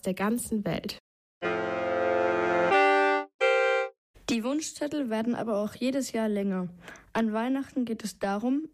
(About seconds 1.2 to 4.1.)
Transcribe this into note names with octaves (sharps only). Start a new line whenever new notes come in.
F2 A2 F3
D4 G4
G4 A#4 C5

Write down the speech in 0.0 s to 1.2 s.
der ganzen Welt.